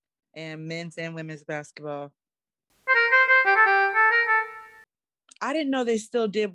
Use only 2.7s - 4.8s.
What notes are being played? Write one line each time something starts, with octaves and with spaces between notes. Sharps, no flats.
C5
A#4
C5
C5
G4
A4
G4
A4
A#4
A4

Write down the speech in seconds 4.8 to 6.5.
I didn't know they still did.